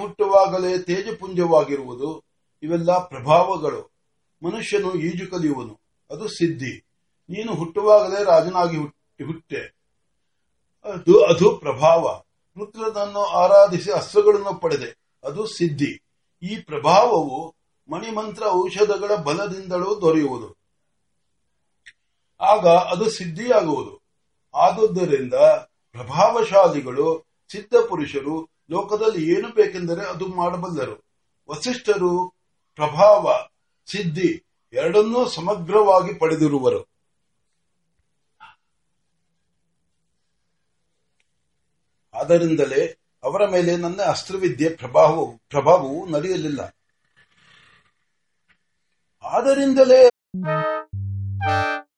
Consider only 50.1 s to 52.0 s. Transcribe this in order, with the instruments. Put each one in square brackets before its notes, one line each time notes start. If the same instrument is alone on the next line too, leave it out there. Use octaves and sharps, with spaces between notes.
[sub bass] F#3
[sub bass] D#3 [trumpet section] D#4 A4 D#5
[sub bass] G2
[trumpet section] D4 A4 D#5 G5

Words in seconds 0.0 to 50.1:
ಹುಟ್ಟುವಾಗಲೇ ತೇಜಪುಂಜವಾಗಿರುವುದು ಇವೆಲ್ಲ ಪ್ರಭಾವಗಳು. ಮನುಷ್ಯನು ಈಜು ಕಲಿಯುವನು. ಅದು ಸಿದ್ಧಿ. ನೀನು ಹುಟ್ಟುವಾಗಲೇ ರಾಜನಾಗಿ ಹುಟ್ಟೆ. ಅದು ಅದು ಪ್ರಭಾವ. ರುದ್ರನನ್ನು ಆರಾಧಿಸಿ ಅಸ್ತ್ರಗಳನ್ನು ಪಡೆದೆ. ಅದು ಸಿದ್ಧಿ. ಈ ಪ್ರಭಾವವು ಮಣಿಮಂತ್ರ ಔಷಧಗಳ ಬಲದಿಂದಲೂ ದೊರೆಯುವುದು. ಆಗ ಅದು ಸಿದ್ಧಿಯಾಗುವುದು. ಆದುದರಿಂದ ಪ್ರಭಾವಶಾಲಿಗಳು, ಸಿದ್ಧ ಪುರುಷರು ಲೋಕದಲ್ಲಿ ಏನು ಬೇಕೆಂದರೆ ಅದು ಮಾಡಬಲ್ಲರು. ವಸಿಷ್ಠರು, ಪ್ರಭಾವ, ಸಿದ್ಧಿ ಎರಡನ್ನೂ ಸಮಗ್ರವಾಗಿ ಪಡೆದಿರುವರು. ಆದ್ದರಿಂದಲೇ ಅವರ ಮೇಲೆ ನನ್ನ ಅಸ್ತ್ರವಿದ್ಯೆ ಪ್ರಭಾವವು ಪ್ರಭಾವವು ನಡೆಯಲಿಲ್ಲ. ಆದ್ದರಿಂದಲೇ